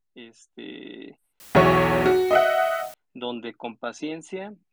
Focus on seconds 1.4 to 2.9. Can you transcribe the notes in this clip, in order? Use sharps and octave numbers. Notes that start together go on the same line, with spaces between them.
B1 E2 E3 F#4 C#5 C#6
F#4
D#5 E5 F#5